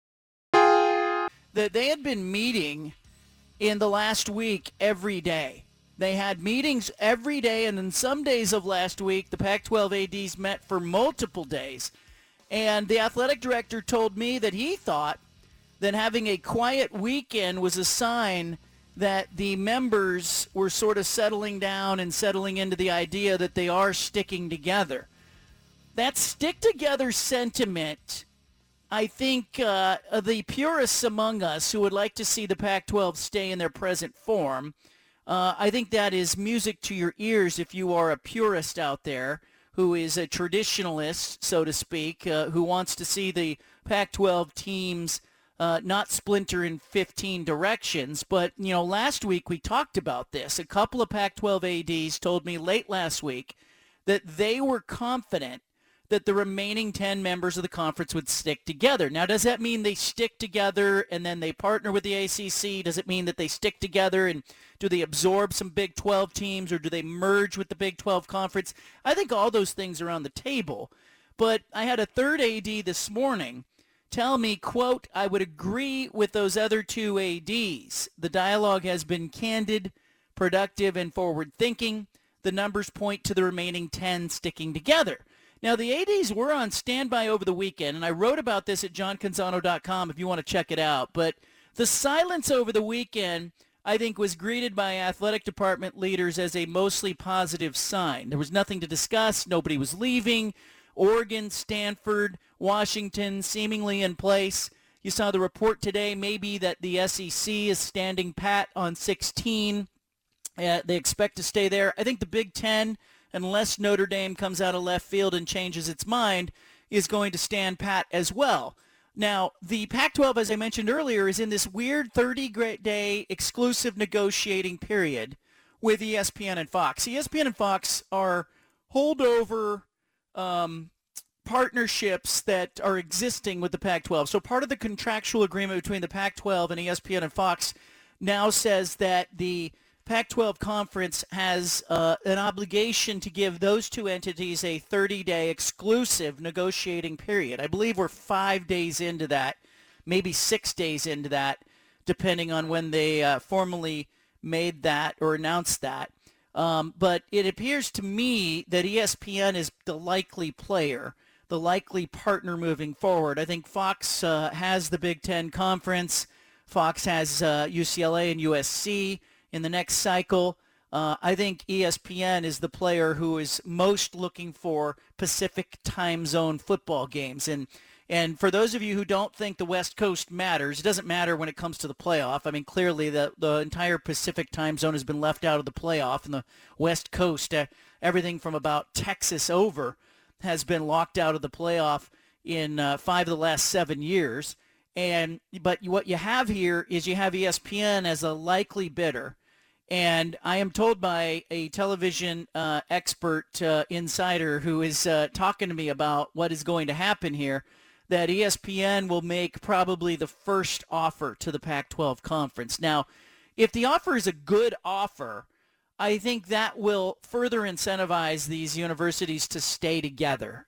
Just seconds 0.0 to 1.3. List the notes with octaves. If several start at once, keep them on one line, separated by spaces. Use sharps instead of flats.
F4 G#4 G5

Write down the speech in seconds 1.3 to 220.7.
that they had been meeting in the last week every day. They had meetings every day, and in some days of last week, the Pac-12 ADs met for multiple days. And the athletic director told me that he thought that having a quiet weekend was a sign that the members were sort of settling down and settling into the idea that they are sticking together. That stick together sentiment, I think uh, the purists among us who would like to see the Pac-12 stay in their present form, uh, I think that is music to your ears if you are a purist out there who is a traditionalist, so to speak, uh, who wants to see the Pac-12 teams uh, not splinter in 15 directions. But, you know, last week we talked about this. A couple of Pac-12 ADs told me late last week that they were confident that the remaining 10 members of the conference would stick together. Now, does that mean they stick together and then they partner with the ACC? Does it mean that they stick together and do they absorb some Big 12 teams or do they merge with the Big 12 conference? I think all those things are on the table. But I had a third AD this morning tell me, quote, I would agree with those other two ADs. The dialogue has been candid, productive, and forward-thinking. The numbers point to the remaining 10 sticking together. Now, the ADs were on standby over the weekend, and I wrote about this at johncanzano.com if you want to check it out. But the silence over the weekend, I think, was greeted by athletic department leaders as a mostly positive sign. There was nothing to discuss. Nobody was leaving. Oregon, Stanford, Washington seemingly in place. You saw the report today maybe that the SEC is standing pat on 16. Uh, they expect to stay there. I think the Big Ten unless Notre Dame comes out of left field and changes its mind, is going to stand pat as well. Now, the Pac-12, as I mentioned earlier, is in this weird 30-day exclusive negotiating period with ESPN and Fox. ESPN and Fox are holdover um, partnerships that are existing with the Pac-12. So part of the contractual agreement between the Pac-12 and ESPN and Fox now says that the Pac-12 conference has uh, an obligation to give those two entities a 30-day exclusive negotiating period. I believe we're five days into that, maybe six days into that, depending on when they uh, formally made that or announced that. Um, but it appears to me that ESPN is the likely player, the likely partner moving forward. I think Fox uh, has the Big Ten Conference. Fox has UCLA uh, and USC in the next cycle. Uh, I think ESPN is the player who is most looking for Pacific time zone football games. And And for those of you who don't think the West Coast matters, it doesn't matter when it comes to the playoff. I mean, clearly the, the entire Pacific time zone has been left out of the playoff, and the West Coast, uh, everything from about Texas over, has been locked out of the playoff in uh, five of the last seven years. And but what you have here is you have ESPN as a likely bidder. And I am told by a television uh, expert uh, insider who is uh, talking to me about what is going to happen here that ESPN will make probably the first offer to the Pac-12 conference. Now, if the offer is a good offer, I think that will further incentivize these universities to stay together.